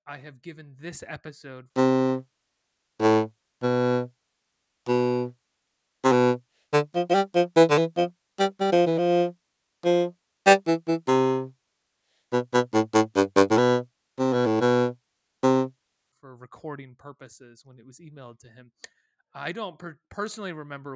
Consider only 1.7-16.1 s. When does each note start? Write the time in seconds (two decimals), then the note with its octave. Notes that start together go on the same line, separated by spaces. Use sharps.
1.77 C3
3.01 A2
3.63 B2
4.88 B2
6.04 C3
6.12 B2
6.73 D3
6.95 F3
7.10 F3
7.15 G3
7.35 F3
7.57 E3
7.70 D3
7.78 E3
7.97 F3
8.39 G3
8.61 G3
8.72 F3
8.86 E3
8.98 F3
9.85 F3
10.47 G3
10.67 E3
10.88 E3
11.08 C3
12.33 B2
12.54 B2
12.74 A2
12.94 A2
13.16 G2
13.36 G2
13.51 A2
13.57 B2
14.19 C3
14.33 B2
14.46 A2
14.61 B2
15.43 C3